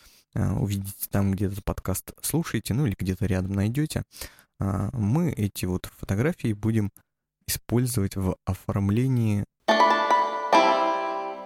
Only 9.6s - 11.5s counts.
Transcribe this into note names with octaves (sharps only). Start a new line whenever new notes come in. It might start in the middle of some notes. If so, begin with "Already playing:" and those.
A3 D4 A5
B5
A5
B5
G3 C4 E4 A5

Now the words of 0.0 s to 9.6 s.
э, увидите там, где этот подкаст слушаете, ну или где-то рядом найдете. А, мы эти вот фотографии будем использовать в оформлении